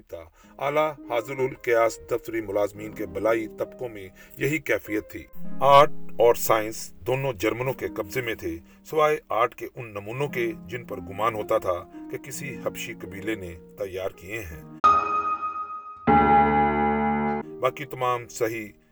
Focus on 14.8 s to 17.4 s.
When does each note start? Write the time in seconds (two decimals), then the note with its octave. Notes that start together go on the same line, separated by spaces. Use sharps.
14.84 D#6
16.07 D2